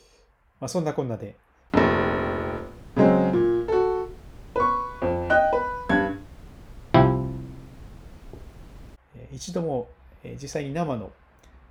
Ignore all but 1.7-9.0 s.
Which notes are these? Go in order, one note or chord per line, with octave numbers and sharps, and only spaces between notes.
F1 A#1
C#3 F#3 G#3 C4
A#2
F#4 A4
B4 C#6
F2
D#5 G5 F#6
B4
G2 G#6
C2 F3 E4 G4